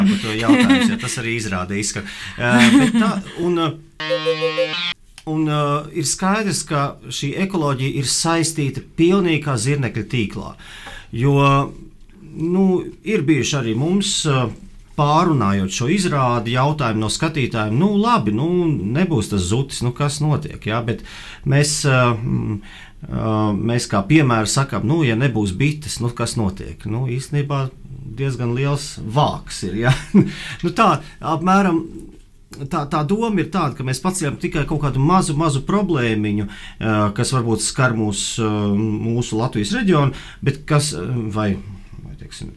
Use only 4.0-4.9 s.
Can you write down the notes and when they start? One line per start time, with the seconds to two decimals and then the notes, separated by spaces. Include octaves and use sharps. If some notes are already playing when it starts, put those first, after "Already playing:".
Already playing: D#3
4.09 C5
4.25 B4
4.41 B4
4.57 C5
4.73 F3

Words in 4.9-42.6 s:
Un uh, ir skaidrs, ka šī ekoloģija ir saistīta pilnīgi kā zirnekļa tīklā. Jo nu, ir bijuši arī mums uh, pārunājot šo izrādi, jautājumu no skatītājiem, nu, labi, nu, nebūs tas zutis, nu, kas notiek. Ja? Bet mēs, uh, uh, mēs kā piemēru sakām, nu, ja nebūs bites, nu, kas notiek? Nu, īstenībā diezgan liels vāks ir. Ja? nu, tā apmēram tā, tā doma ir tāda, ka mēs paceļam tikai kaut kādu mazu, mazu problēmiņu, kas varbūt skar mūs, mūsu Latvijas reģionu, bet kas vai teiksim,